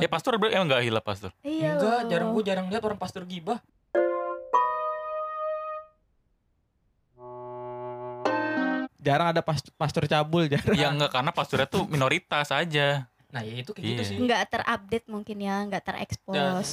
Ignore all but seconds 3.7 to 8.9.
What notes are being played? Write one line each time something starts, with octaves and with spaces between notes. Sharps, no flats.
F4 C5 D5
B4 D#5 B5 C#6
B2
A#2 D4 D#4 C5 A5
F#3 C4